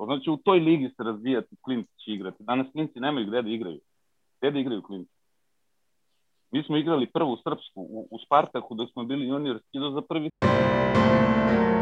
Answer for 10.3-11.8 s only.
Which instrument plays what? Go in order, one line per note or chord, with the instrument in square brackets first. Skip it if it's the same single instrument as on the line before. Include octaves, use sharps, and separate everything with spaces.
[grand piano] C2 A#2 G3 C5
C2 A#2 A3 C4
G2 F#3 A3 A#4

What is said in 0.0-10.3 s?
Znači u toj ligi se razvijati, klinci će igrati. Danas klinci nemaju gde da igraju. Gde da igraju klinci? Mi smo igrali prvu srpsku u, u Spartaku dok smo bili juniorski do za prvi